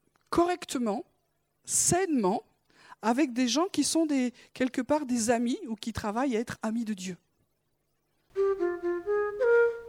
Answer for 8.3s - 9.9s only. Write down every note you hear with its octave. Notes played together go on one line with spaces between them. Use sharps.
G4
F4
F4
G#4
C5
A#4